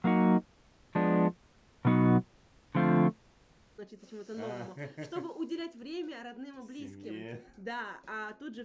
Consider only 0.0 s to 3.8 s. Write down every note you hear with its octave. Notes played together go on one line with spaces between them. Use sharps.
F#3 A#3 D#4 F#4
F3 G#3 B3 D4
B2 F#3 B3 D#4 F#4
D3 F3 A3 C4 F4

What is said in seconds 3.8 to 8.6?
научиться чему-то новому, чтобы уделять время родным и близким. Семье. Да, а тут же